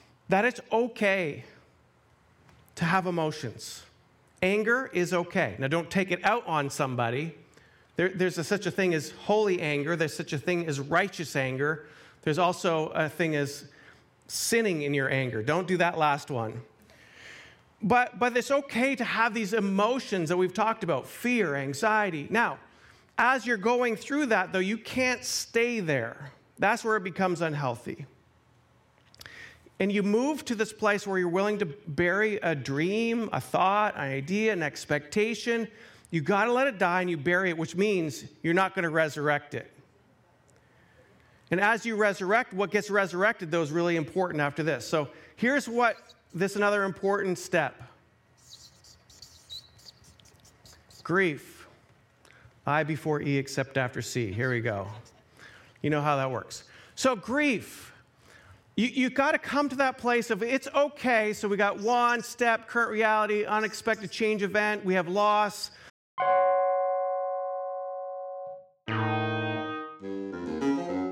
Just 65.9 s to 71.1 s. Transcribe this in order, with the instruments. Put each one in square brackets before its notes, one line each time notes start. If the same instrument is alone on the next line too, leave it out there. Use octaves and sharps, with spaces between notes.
[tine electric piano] C#5 F#5 C6
[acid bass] A2 [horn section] D#3 D#4
[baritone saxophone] G2
F2
D#2
C#3
F3
F#2